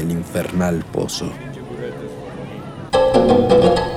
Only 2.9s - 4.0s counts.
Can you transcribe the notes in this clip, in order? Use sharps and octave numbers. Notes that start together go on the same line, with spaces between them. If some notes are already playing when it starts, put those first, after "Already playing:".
A4 C5 D5 G5 G#5 B5
F#3 G3 A#3 C4 D4 G4
G2 D#3 B3
C2 B2 D3 B3 E4 F#4
F2 E3 A#4 C#5 F5
D#5 G#5 A5 B5